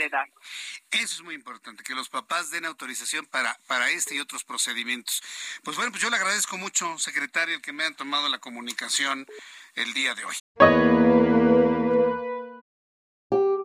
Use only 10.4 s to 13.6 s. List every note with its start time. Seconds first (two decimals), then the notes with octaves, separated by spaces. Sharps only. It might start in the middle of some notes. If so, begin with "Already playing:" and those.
10.60 E2 A#3 B4 C#5 D#5 D#6
13.32 G4